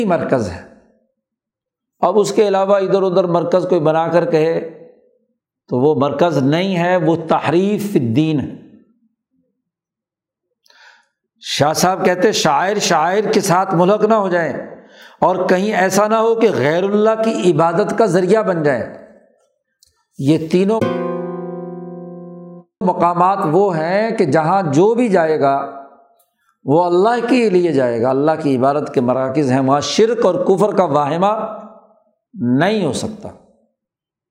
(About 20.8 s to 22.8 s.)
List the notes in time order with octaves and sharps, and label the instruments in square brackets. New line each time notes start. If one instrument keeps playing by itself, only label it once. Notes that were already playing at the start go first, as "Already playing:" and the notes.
[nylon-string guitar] F3 B3 F#4 G4 B4 C5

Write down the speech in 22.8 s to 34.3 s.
مقامات وہ ہیں کہ جہاں جو بھی جائے گا، وہ اللہ کے لیے جائے گا۔ اللہ کی عبادت کے مراکز ہیں۔ وہاں شرک اور کفر کا واہمہ نہیں ہو سکتا۔